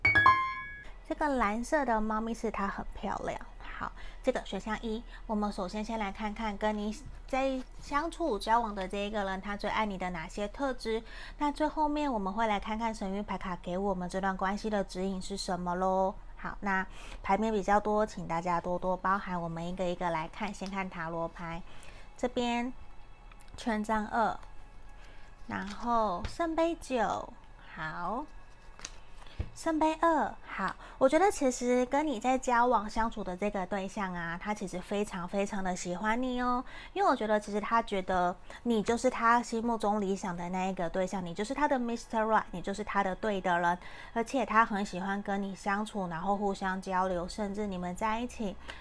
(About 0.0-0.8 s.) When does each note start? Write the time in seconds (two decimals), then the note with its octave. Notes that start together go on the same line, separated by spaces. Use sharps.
0.05 C#7
0.15 G#6
0.26 C6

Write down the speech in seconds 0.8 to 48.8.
这个蓝色的猫咪是它很漂亮。好，这个选项一，我们首先先来看看跟你在相处交往的这一个人，他最爱你的哪些特质？那最后面我们会来看看神谕牌卡给我们这段关系的指引是什么喽？好，那牌面比较多，请大家多多包涵，我们一个一个来看。先看塔罗牌，这边权杖二，然后圣杯九，好。圣杯二，好，我觉得其实跟你在交往相处的这个对象啊，他其实非常非常的喜欢你哦，因为我觉得其实他觉得你就是他心目中理想的那一个对象，你就是他的 Mister Right，你就是他的对的人，而且他很喜欢跟你相处，然后互相交流，甚至你们在一起